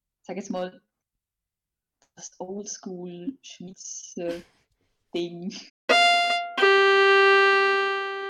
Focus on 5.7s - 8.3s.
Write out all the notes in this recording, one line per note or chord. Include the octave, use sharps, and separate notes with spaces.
F5
G4